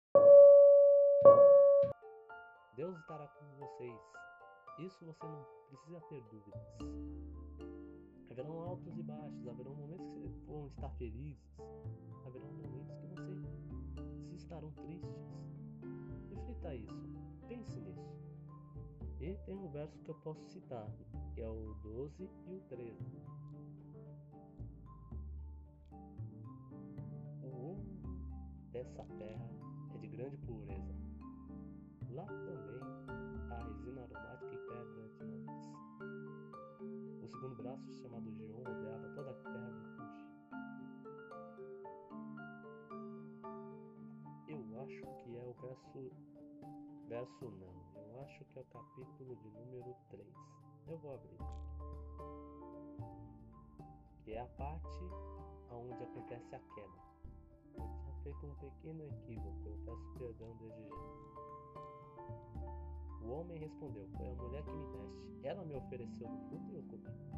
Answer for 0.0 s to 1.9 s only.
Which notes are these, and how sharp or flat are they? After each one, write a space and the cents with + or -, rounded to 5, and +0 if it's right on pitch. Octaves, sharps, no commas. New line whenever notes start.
C#5 +40
C#5 +25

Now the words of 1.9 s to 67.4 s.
Deus estará com vocês. Isso você não precisa ter dúvidas. Haverão altos e baixos, haverão momentos que vão estar felizes, haverão momentos que você estarão tristes. Reflita isso, pense nisso. E tem um verso que eu posso citar, que é o 12 e o 13. O ouro dessa terra é de grande pureza. Lá também há resina aromática e pedra de ônix. O segundo braço, chamado Gion, rodeava toda a terra de Cush. Eu acho que é o verso. Verso não, acho que é o capítulo de número 3. Eu vou abrir. Que é a parte onde acontece a queda. Eu tinha feito um pequeno equívoco, eu peço perdão desde já. O homem respondeu: Foi a mulher que me deste. Ela me ofereceu do fruto e eu comi.